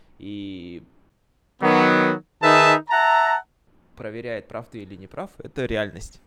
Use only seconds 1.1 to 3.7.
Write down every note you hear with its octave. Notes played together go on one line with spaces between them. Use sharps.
D#3 F#3 B3
D#3 D#4 G#4 B4 E5 A5
E5 F#5 A5 A#5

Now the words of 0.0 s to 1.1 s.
и